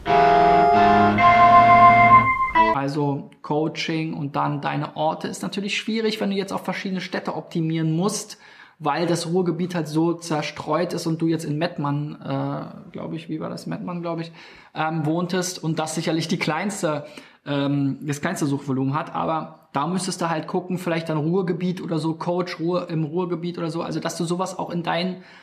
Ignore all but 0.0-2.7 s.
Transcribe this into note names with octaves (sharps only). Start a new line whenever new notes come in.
E3 F#3 G4 G#4 F5
G#2 F3 A5
A#2 A3 C4 F5 C6
A3 E4 B5